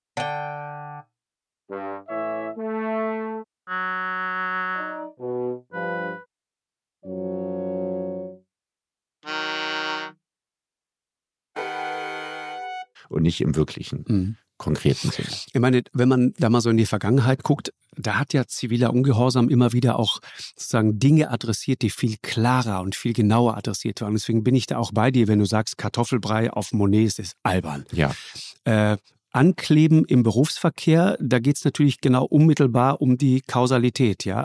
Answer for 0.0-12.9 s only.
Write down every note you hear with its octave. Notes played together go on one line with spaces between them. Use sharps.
D3 G5
G2
A2 E3 C#5 E5
A3
F#3
D#4 D5
B2
G2 F3 B4
F#2 F3 F#3 C#5
D#3 F#3
D#3 G4 A4 B4 F#5